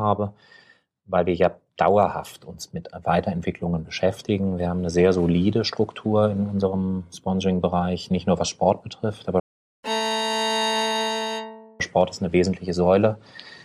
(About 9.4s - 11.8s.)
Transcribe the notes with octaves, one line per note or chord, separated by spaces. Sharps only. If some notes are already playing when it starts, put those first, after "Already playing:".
A3 A#5